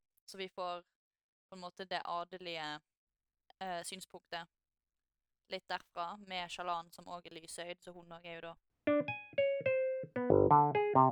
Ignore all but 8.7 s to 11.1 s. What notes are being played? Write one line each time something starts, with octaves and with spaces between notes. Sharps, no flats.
D4
G#5
C#5
C5
B3
G1
D3
G#4
C3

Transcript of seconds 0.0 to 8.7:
Så vi får på en måte det adelige eh, synspunktet litt derfra, med Shalan som òg er lysøyd, så hun òg er jo da